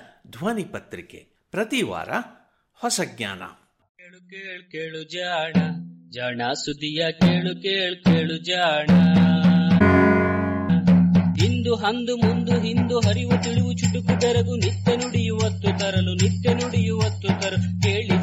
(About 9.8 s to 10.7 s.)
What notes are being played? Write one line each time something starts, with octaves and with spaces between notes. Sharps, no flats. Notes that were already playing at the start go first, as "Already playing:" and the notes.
Already playing: F#2 C#3 G#3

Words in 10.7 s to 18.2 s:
ಇಂದು ಹಂದು ಮುಂದು ಹಿಂದು ಹರಿವು ತಿಳಿವು ಚುಟುಕು ಬೆರಗು ನಿತ್ಯ ನುಡಿಯುವತ್ತು ತರಲು ನಿತ್ಯ ನುಡಿಯುವತ್ತು ತರಲು ಕೇಳಿ